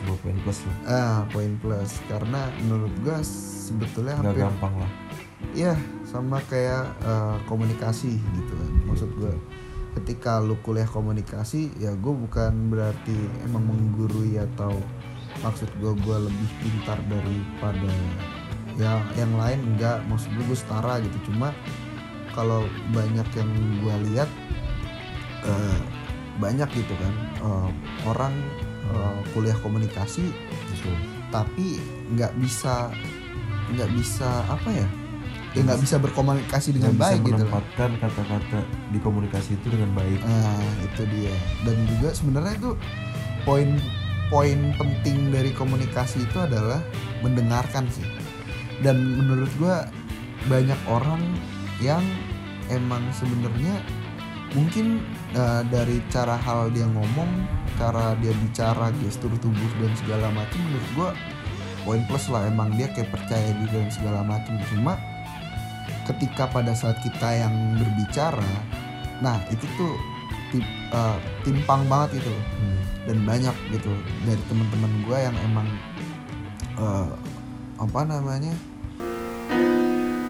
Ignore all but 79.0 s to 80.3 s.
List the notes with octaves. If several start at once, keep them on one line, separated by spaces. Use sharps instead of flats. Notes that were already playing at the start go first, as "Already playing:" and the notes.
Already playing: F2 F3 A#3
F3 B3 D#4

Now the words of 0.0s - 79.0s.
sebuah poin plus lah. Ah poin plus. Karena menurut gue sebetulnya nggak hampir gampang lah. Ya sama kayak eh, komunikasi gitu kan. Maksud gue ketika lu kuliah komunikasi ya gue bukan berarti emang menggurui atau maksud gue gue lebih pintar daripada ya yang lain enggak. Maksud gue gue setara gitu. Cuma kalau banyak yang gue lihat eh, banyak gitu kan eh, orang eh, kuliah komunikasi Betul. tapi nggak bisa nggak bisa apa ya ya nggak bisa berkomunikasi dengan bisa baik gitu menempatkan kata-kata di komunikasi itu dengan baik. Nah itu dia. Dan juga sebenarnya itu poin poin penting dari komunikasi itu adalah mendengarkan sih. Dan menurut gua banyak orang yang emang sebenarnya mungkin uh, dari cara hal dia ngomong cara dia bicara gestur tubuh dan segala macam menurut gua poin plus lah emang dia kayak percaya diri dan segala macam. Cuma ketika pada saat kita yang berbicara nah itu tuh tip- uh, timpang banget itu Hmm. dan banyak gitu dari teman-teman gue yang emang uh, apa namanya